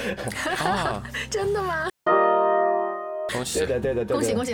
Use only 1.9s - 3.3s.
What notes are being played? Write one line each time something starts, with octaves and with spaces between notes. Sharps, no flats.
G3 A#3 F4 D#5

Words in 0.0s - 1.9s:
啊， 真的吗？